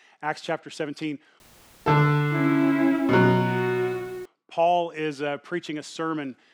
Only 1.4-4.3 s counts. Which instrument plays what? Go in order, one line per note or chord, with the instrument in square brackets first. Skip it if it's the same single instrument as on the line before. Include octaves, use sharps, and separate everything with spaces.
[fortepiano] D3 A4
[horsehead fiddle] C#4 E4
[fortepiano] B2 F#3
[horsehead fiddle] F#4